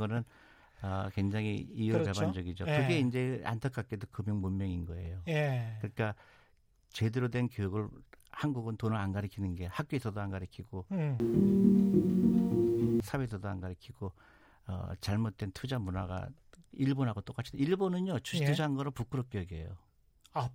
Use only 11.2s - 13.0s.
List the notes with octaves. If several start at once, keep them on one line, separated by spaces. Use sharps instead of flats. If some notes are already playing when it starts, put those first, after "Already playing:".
Already playing: A#2
G3
A#3
F#3
A#3
A#2
A#2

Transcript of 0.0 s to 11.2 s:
거는 아, 굉장히 이율배반적이죠. 그렇죠. 그게 네. 이제 안타깝게도 금융 문명인 거예요. 네. 그러니까 제대로 된 교육을 한국은 돈을 안 가르치는 게 학교에서도 안 가르치고 음.